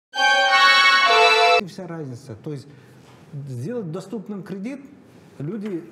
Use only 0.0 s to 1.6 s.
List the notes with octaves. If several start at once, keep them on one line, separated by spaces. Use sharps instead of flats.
C#5 G5 G#5 G6
C#6 E6 F#6 G#6 A#6
A4 B4 F5 D6 E6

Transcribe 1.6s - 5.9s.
и вся разница. То есть сделать доступным кредит, люди